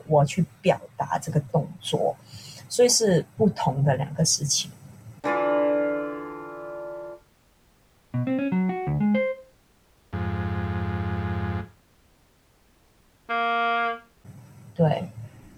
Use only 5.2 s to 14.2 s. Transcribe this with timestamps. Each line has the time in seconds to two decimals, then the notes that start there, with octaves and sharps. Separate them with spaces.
5.24 D3 E3 F4 B5
8.14 B2
8.27 C4
8.39 C#4
8.52 F#3
8.69 F#4
8.87 D2
9.00 G#3
9.15 C5
10.13 F2 G#2
13.29 A#3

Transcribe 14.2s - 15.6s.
对，